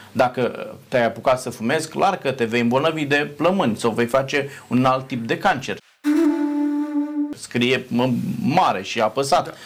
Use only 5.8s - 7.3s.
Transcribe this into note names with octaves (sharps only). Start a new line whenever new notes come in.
D4
E4
D4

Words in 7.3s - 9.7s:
Scrie mare și apăsat, da.